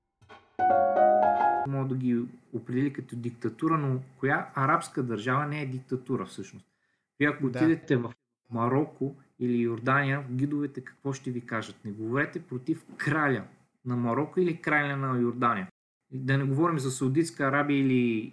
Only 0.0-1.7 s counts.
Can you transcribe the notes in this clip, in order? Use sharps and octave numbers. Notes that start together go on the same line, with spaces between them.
F#5
C#5 F5
D#5 F#5
F5 G#5
F5 G#5